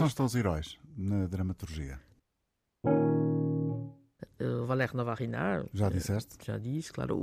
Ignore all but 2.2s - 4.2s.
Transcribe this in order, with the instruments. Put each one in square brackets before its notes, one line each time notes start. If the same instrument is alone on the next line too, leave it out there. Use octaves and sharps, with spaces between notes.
[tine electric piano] A#2 D#3 C#4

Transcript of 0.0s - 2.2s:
são os teus heróis na dramaturgia?